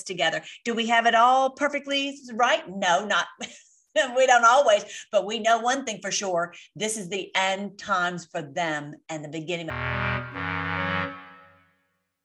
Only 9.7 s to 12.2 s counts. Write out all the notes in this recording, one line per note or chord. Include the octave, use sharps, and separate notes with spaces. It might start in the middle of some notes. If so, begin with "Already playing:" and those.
Already playing: E2 B2
G3
F#2 E3
F#3